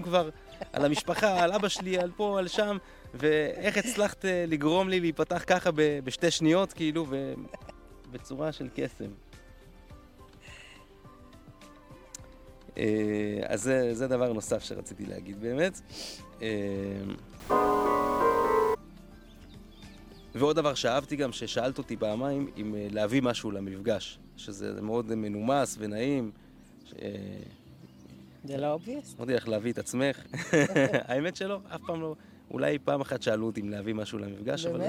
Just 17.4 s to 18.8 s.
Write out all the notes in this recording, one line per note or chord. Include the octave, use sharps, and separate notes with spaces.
G#3 B3 D4 C5 D5
B4 C#5
A#4 C5
A4 B4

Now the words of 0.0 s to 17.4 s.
כבר על המשפחה, על אבא שלי, על פה, על שם, ואיך הצלחת אה, לגרום לי להיפתח ככה ב- בשתי שניות, כאילו, ובצורה של קסם. אה, אז זה, זה דבר נוסף שרציתי להגיד באמת.